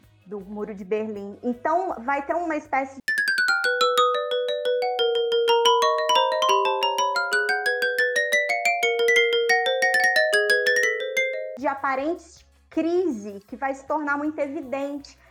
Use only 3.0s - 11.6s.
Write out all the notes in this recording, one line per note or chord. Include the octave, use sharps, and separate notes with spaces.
A6
G#6
G6
F#6
G5 F6
B4 F#6
B4 E6
B4 D#6
D5
B4
D5
B4
F#5
A#4
A#4
A#4
A#4 A#5
A#4 B5
D#5 C#6
D#5
B5
C5 A#5
D#5
C6
G4 B5
C5 A5
C#5 A#5
C#5 B5
F5 F6
G#4 F#6
F#5 G6
B4 G#6
B4 G6
B4 A6
D5 A#6
D5 B6
F5 C#7
F5 D7
A#4 C#7
A#4
B6
A#4 C7
A#4
F#5 A#6
C5
F#5 A#6
A6
F#5 A#6
D#5 A6
G#4 G#6
B4 G#6
B4 A6
A#6
A4 B6
C5
C5 C7
D#5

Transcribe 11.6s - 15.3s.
de aparente crise que vai se tornar muito evidente